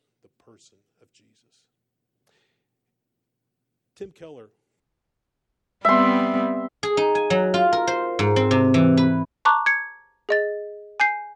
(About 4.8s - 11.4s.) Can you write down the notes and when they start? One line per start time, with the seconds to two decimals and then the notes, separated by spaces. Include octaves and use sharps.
5.85 G3 B3 C4 E5 C6
6.83 G#4
6.97 D#4
7.15 G#5
7.30 F#3
7.54 F4
7.72 A#4
7.87 C5
8.19 G#2
8.36 C4
8.51 C3
8.74 E3
8.97 B4
9.45 A5 A#5 C#6 D6 F#6
9.66 G#6 C#7
10.29 G#4 D#5 A6
11.00 G#5 G6 C7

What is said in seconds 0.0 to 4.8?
the person of Jesus. Tim Keller,